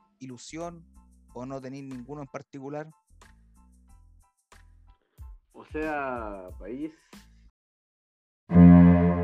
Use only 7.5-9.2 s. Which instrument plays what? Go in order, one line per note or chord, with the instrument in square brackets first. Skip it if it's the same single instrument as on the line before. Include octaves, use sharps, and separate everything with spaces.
[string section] F2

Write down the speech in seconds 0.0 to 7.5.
ilusión o no tener ninguno en particular? O sea, país,